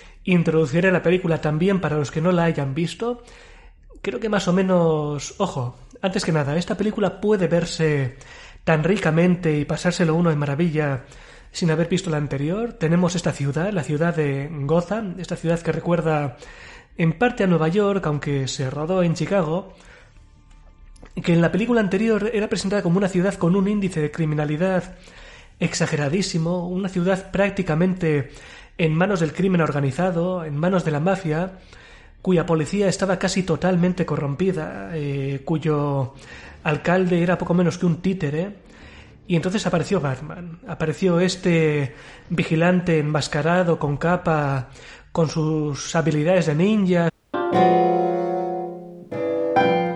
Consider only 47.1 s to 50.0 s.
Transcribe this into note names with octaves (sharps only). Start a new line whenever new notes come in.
D4 F4 G4
F3 F#3 G#3 F4 F#4 B4
C#3 E3 D4
F3 F4 B4 G5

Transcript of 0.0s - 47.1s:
introduciré la película también para los que no la hayan visto. Creo que más o menos... Ojo, antes que nada, esta película puede verse tan ricamente y pasárselo uno de maravilla sin haber visto la anterior. Tenemos esta ciudad, la ciudad de Gotham, esta ciudad que recuerda en parte a Nueva York, aunque se rodó en Chicago, que en la película anterior era presentada como una ciudad con un índice de criminalidad exageradísimo, una ciudad prácticamente en manos del crimen organizado, en manos de la mafia, cuya policía estaba casi totalmente corrompida, eh, cuyo alcalde era poco menos que un títere, y entonces apareció Batman. Apareció este vigilante enmascarado con capa, con sus habilidades de ninja,